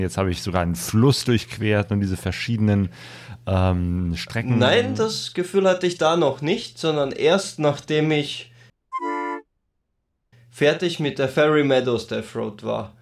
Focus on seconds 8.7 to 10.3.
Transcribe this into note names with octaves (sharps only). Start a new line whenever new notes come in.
C6
D4 F4 A4 B5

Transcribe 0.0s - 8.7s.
jetzt habe ich sogar einen Fluss durchquert und diese verschiedenen ähm, Strecken. Nein, das Gefühl hatte ich da noch nicht, sondern erst nachdem ich